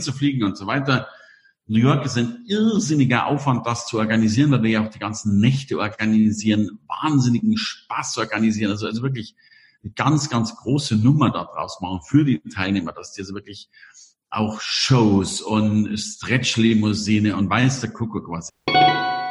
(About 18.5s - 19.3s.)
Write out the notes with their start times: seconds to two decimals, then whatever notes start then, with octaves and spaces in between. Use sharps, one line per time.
18.68 C#6
18.74 F#5
18.81 C#6
18.88 B5